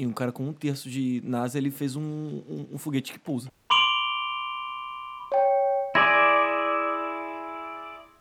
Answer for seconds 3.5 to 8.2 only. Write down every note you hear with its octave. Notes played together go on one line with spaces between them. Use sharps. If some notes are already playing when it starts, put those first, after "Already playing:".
B5 C6 D6 D7 F7 G7
C#5 G5
E4 G#4 D5 C6 G#6 A#6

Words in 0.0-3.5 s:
um cara com um terço de NASA, ele fez um, um, um foguete que pousa.